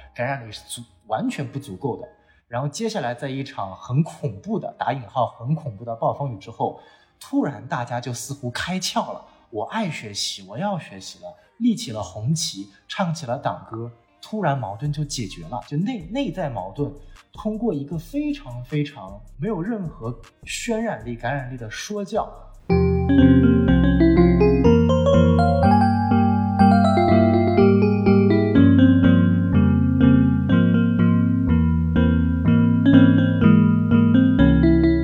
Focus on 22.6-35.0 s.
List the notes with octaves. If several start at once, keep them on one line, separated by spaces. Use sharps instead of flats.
E2 C3 F3 G4
C#4
E2 C3 F3 C4
A#3
C2 C3 F3 C4
C#4
E4
C2 C3 F3 F4
G#4
F2 E3 A#3 A#4
C5
C#5
F2 E3 A#3 C5
F5
G2 G3 A#3 G5
G#5
G5
G2 G3 A#3
G2 G3 A#3 G5
F5
E5
F4
G2 G3 A#3 E4
F4
F4
G#2 G3 A#3 G4
G#4
G#2 G3 A#3 G4
E4
G2 F3 A#3 C#4
C4
G2 F3 A#3 C4
F2 C#3 G3 A#3
F2 C#3 G3 A#3 C4
G#2 F3 A#3 C4
A#3
G#2 F3 A#3
E2 E3 A#3
E2 E3 A#3 C4
G#2 E3 A#3
C#4
G#2 E3 A#3 C4
C4
G#2 E3 G#3 A#3
G#2 E3 G#3 A#3
C4
C#2 C3 E3 A#3 C#4
E4
E4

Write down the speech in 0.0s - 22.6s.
感染力是足完全不足够的。然后接下来在一场很恐怖的打引号很恐怖的暴风雨之后，突然大家就似乎开窍了，我爱学习，我要学习了，立起了红旗，唱起了党歌。突然矛盾就解决了，就内内在矛盾，通过一个非常非常没有任何渲染力、感染力的说教